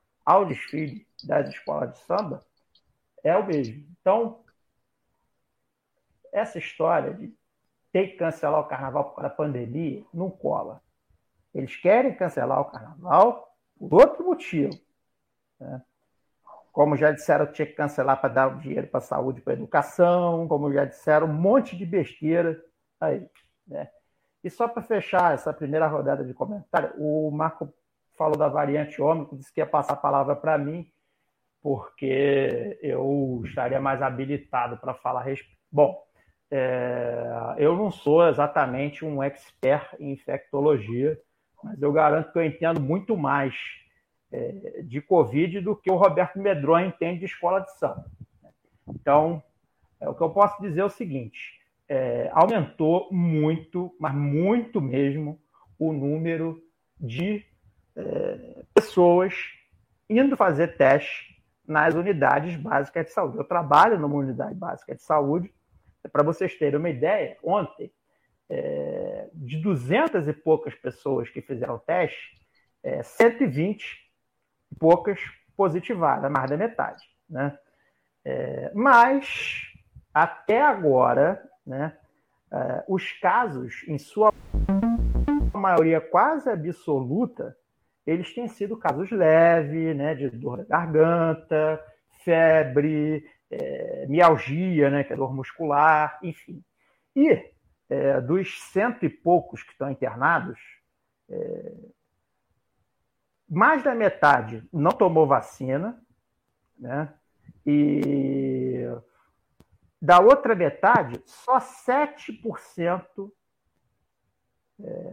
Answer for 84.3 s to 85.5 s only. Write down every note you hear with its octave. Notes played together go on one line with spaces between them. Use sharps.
G#1
G3
A#3
A#1
B1
D4
A#1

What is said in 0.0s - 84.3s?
ao desfile das escolas de samba é o mesmo. Então, essa história de ter que cancelar o carnaval por causa da pandemia não cola. Eles querem cancelar o carnaval por outro motivo. Né? Como já disseram, tinha que cancelar para dar dinheiro para a saúde, para a educação, como já disseram, um monte de besteira aí. Né? E só para fechar essa primeira rodada de comentário, o Marco falou da variante ômicron, disse que ia passar a palavra para mim, porque eu estaria mais habilitado para falar a respeito. Bom, é, eu não sou exatamente um expert em infectologia, mas eu garanto que eu entendo muito mais é, de Covid do que o Roberto Medronho entende de escola de samba. Então, é, o que eu posso dizer é o seguinte: é, aumentou muito, mas muito mesmo, o número de é, pessoas indo fazer teste nas unidades básicas de saúde. Eu trabalho numa unidade básica de saúde para vocês terem uma ideia, ontem, é, de 200 e poucas pessoas que fizeram teste, é, 120 e poucas positivadas, mais da metade. Né? É, mas, até agora, né, é, os casos, em sua